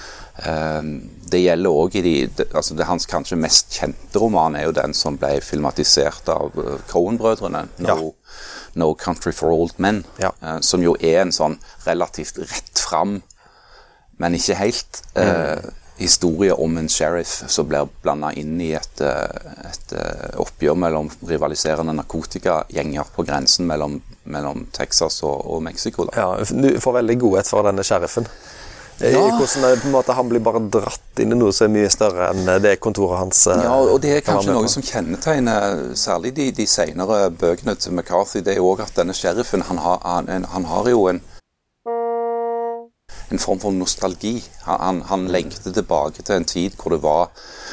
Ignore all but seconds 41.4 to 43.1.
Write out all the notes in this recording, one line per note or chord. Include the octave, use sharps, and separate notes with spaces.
A#3